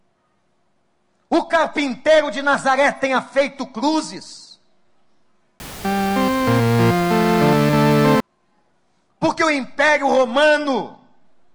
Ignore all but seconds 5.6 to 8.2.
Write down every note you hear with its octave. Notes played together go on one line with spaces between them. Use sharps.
G3
C4
A#2
F3
A3
D3
A3
C4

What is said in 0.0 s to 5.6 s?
o carpinteiro de Nazaré tenha feito cruzes,